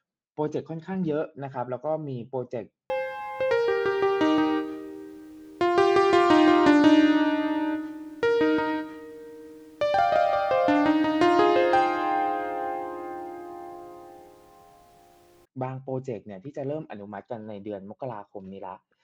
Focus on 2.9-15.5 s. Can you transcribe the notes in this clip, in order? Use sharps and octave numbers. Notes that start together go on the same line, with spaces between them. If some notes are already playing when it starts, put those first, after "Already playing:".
Already playing: C5 G#5
C5
A#4
G4
G4
G4
D#4
D#4
F4
G4
G4
F4
D#4
F4
D4
D#4
A#4
D#4
D#4
D5
G5
F5
D#5
F5
D5
C5
D4
D#4
D#4
F4
G#4
C5
G5